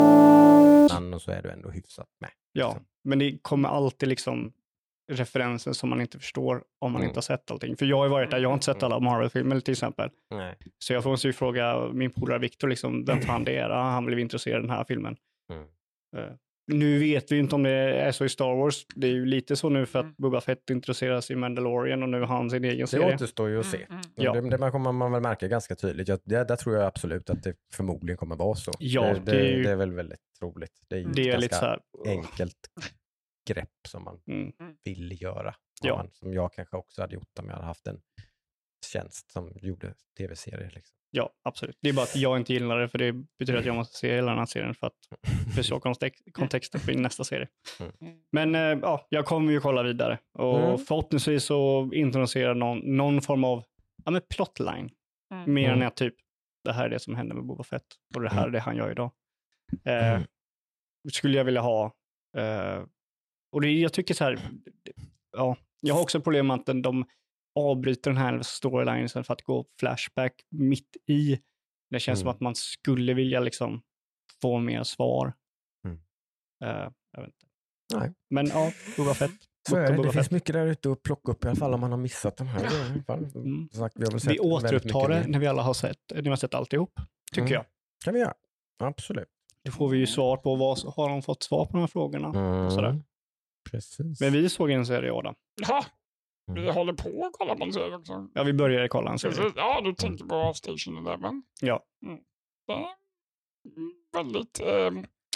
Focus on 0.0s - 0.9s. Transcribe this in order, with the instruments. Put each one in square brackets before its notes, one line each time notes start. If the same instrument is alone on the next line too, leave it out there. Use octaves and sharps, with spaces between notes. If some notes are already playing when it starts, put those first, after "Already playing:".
Already playing: [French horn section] A2 E3 D4